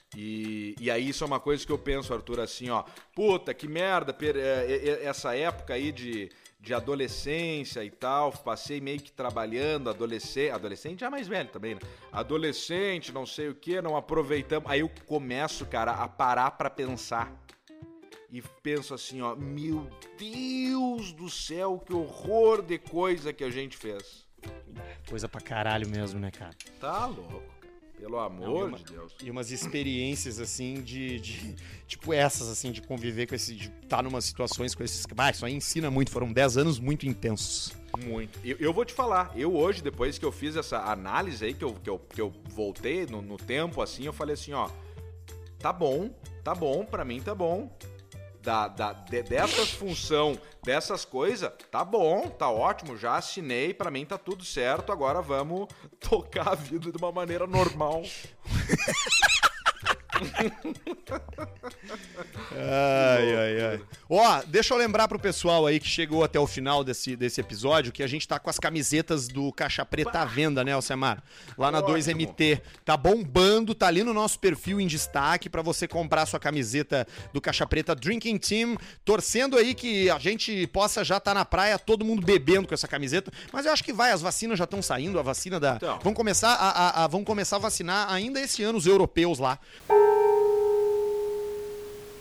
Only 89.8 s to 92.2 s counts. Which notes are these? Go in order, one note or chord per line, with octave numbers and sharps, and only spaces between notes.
G#4 A4 G5 A5 A#5